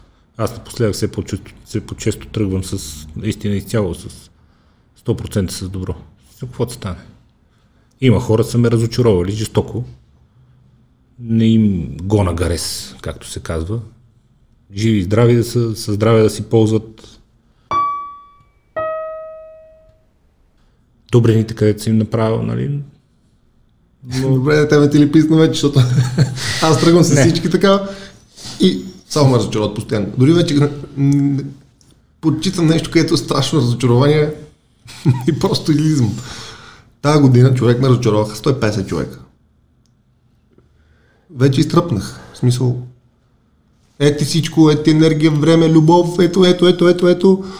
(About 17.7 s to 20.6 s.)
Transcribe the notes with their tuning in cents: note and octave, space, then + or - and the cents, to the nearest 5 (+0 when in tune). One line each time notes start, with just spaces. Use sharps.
D6 -45
D#5 +35